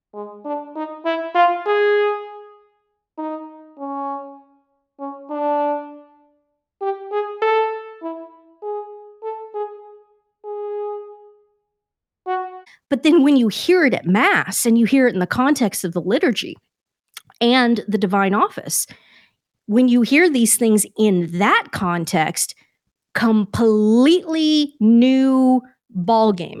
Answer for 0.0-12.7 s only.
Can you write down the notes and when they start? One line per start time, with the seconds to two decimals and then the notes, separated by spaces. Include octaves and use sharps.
0.15 G#3
0.45 D4
0.75 D#4
1.05 E4
1.35 F4
1.66 G#4
3.18 D#4
3.78 C#4
5.00 C#4
5.30 D4
6.81 G4
7.12 G#4
7.42 A4
8.02 E4
8.62 G#4
9.23 A4
9.54 G#4
10.44 G#4
12.27 F#4